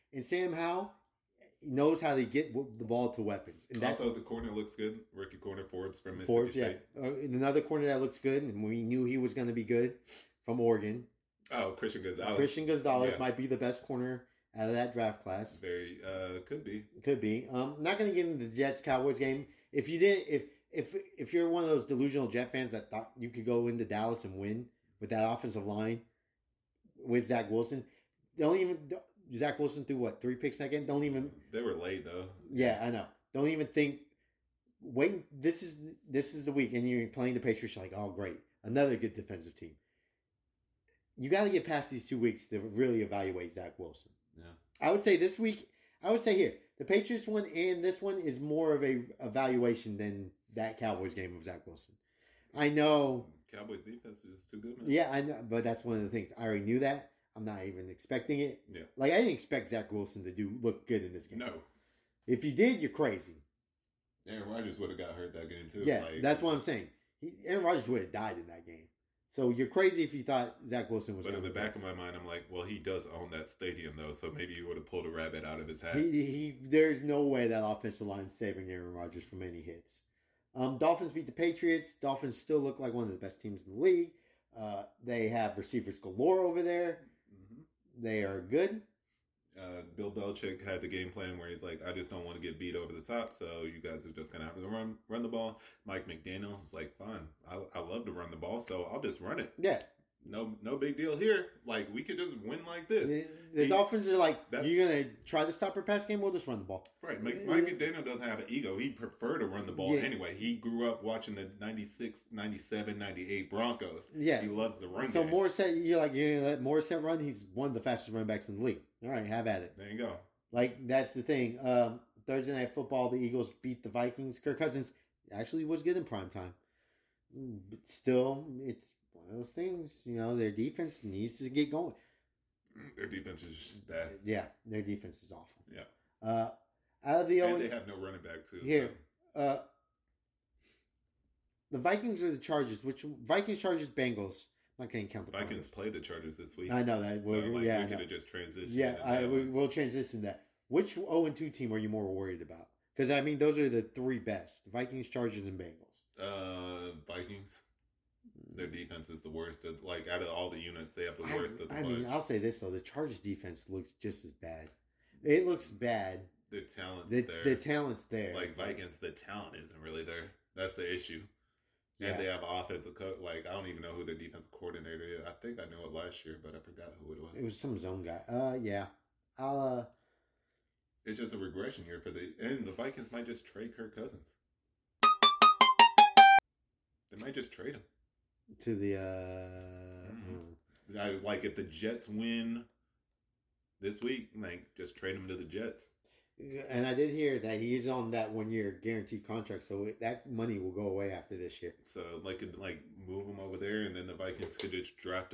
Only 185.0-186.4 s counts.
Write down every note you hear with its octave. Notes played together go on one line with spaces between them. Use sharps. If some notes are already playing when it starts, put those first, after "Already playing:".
D#6
D6
D#6
C6
A#5
G#5
G5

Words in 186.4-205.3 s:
They might just trade him. To the, uh, Mhm. hmm. I, like if the Jets win this week, like just trade him to the Jets. and I did hear that he's on that one year guaranteed contract, so that money will go away after this year. So like could like move him over there, and then the Vikings could just draft